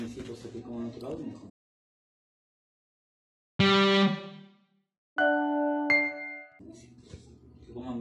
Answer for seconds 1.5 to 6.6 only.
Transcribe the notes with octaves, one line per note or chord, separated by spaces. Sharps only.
G3
D4 D5 E5 F#5 F#6
C7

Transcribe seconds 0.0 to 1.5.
mis hijos o que coman a otro lado, mejor